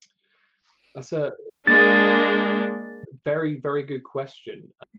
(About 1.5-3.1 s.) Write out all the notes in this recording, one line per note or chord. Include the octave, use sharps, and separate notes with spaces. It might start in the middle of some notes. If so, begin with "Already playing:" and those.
G#3 A#3 D4 A6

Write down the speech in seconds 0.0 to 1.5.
That's a